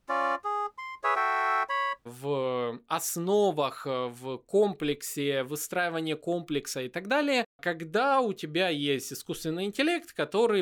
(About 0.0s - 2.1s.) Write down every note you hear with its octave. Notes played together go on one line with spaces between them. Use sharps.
C#4 F4 D5
G#4
C6
G#4 B4 C#5 E5
F#4 A4 E5 G5
C#5 B5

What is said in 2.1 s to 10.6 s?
в основах, в комплексе, выстраивании комплекса и так далее, когда у тебя есть искусственный интеллект, который